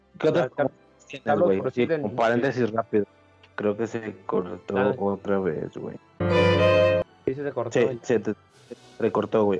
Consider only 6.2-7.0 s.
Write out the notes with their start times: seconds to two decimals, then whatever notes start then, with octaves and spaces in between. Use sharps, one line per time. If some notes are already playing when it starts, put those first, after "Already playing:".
Already playing: G2 D3 F3
6.31 B4 D5
6.60 C5 D#5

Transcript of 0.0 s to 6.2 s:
¿Qué otra un paréntesis rápido. Creo que se cortó otra vez, güey.